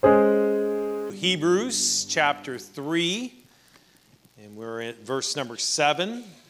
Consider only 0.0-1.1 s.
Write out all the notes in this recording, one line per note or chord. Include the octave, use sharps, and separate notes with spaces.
G#3 C#4 G#4 C5